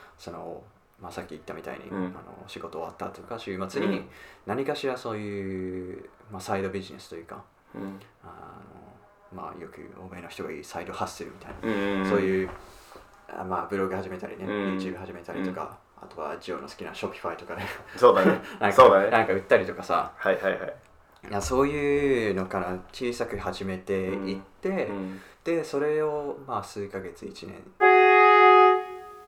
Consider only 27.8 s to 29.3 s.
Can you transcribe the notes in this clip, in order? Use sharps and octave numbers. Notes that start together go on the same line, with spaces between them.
F#4 G#4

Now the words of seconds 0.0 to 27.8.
その、まあ、さっき言ったみたいに、うん。あの仕事終わったとか週末にうん。何かしらそういう、まあ、サイドビジネスというかうん。あの、まあ、よく欧米の人が言うサイドハッスルみたいな、うんそういうあまあ、ブログ始めたりね、うん。YouTube 始めたりとか、あとはジオの好きな Shopify とかね。そうだね。なんかそうだね。なんか売ったりとかさ。はいはいはい。いやそういうのから小さく始めていって、うんでそれをまあ数ヶ月1年